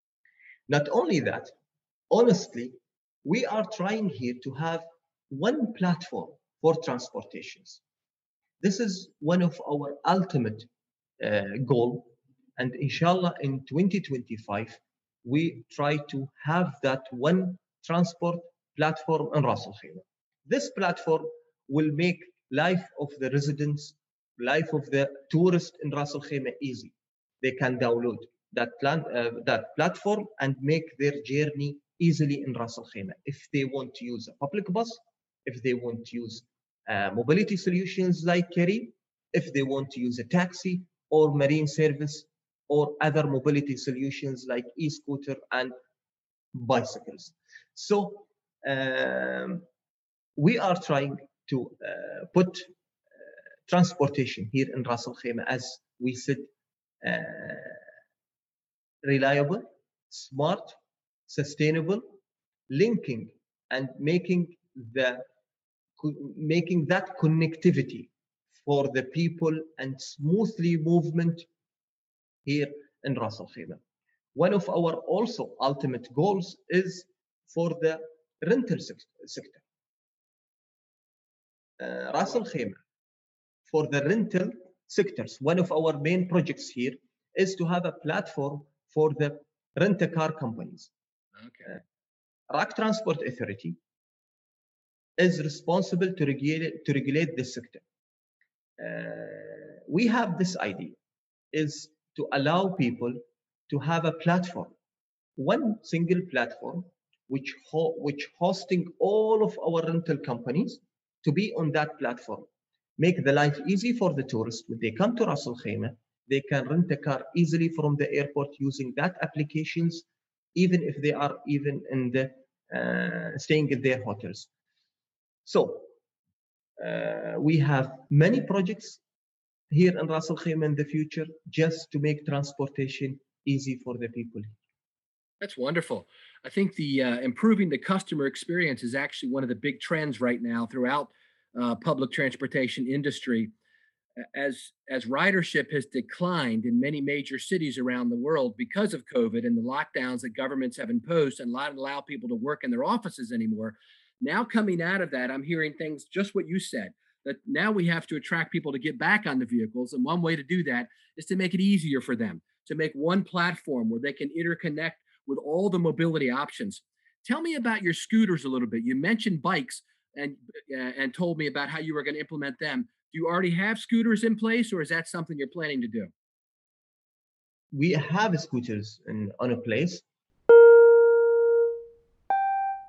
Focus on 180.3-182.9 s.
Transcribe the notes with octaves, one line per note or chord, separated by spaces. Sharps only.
A#4
G5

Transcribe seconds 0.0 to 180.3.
Not only that, honestly, we are trying here to have one platform for transportations. This is one of our ultimate uh, goal. And inshallah, in 2025, we try to have that one transport platform in Ras Al Khaimah. This platform will make life of the residents, life of the tourists in Ras Al Khaimah easy. They can download that, plan, uh, that platform and make their journey easily in Ras Al Khaimah. If they want to use a public bus, if they want to use uh, mobility solutions like Careem, if they want to use a taxi or marine service or other mobility solutions like e-scooter and bicycles. So um, we are trying to uh, put transportation here in Ras Al Khaimah, as we said, uh, reliable, smart, sustainable, linking and making the making that connectivity for the people and smoothly movement here in Ras Al Khaimah. One of our also ultimate goals is for the rental sector. Uh, Ras Al Khaimah, for the rental sectors, one of our main projects here is to have a platform for the rent a car companies. Okay. Uh, Transport Authority is responsible to regulate to regulate this sector. Uh, we have this idea is to allow people to have a platform, one single platform which ho- which hosting all of our rental companies to be on that platform. Make the life easy for the tourists when they come to Ras Al Khaimah. They can rent a car easily from the airport using that applications, even if they are even in the uh, staying in their hotels. So uh, we have many projects here in Ras Al Khaimah in the future just to make transportation easy for the people. That's wonderful. I think the uh, improving the customer experience is actually one of the big trends right now throughout uh, public transportation industry. As as ridership has declined in many major cities around the world because of COVID and the lockdowns that governments have imposed and not allow people to work in their offices anymore, now, coming out of that, I'm hearing things just what you said that now we have to attract people to get back on the vehicles. And one way to do that is to make it easier for them to make one platform where they can interconnect with all the mobility options. Tell me about your scooters a little bit. You mentioned bikes and uh, and told me about how you were going to implement them. Do you already have scooters in place, or is that something you're planning to do? We have scooters in, on a place.